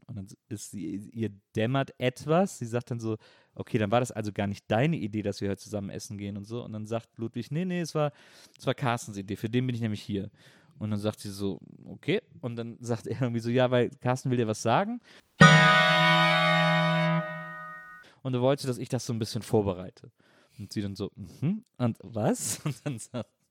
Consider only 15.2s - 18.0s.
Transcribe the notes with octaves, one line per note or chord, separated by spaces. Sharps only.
D#3 E3 F#3 D#5 F#5 D#6 F#6 A#6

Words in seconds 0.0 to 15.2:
Und dann ist sie, ihr dämmert etwas. Sie sagt dann so, okay, dann war das also gar nicht deine Idee, dass wir heute zusammen essen gehen und so. Und dann sagt Ludwig, nee, nee, es war, es war Carstens Idee, für den bin ich nämlich hier. Und dann sagt sie so, okay. Und dann sagt er irgendwie so, ja, weil Carsten will dir was sagen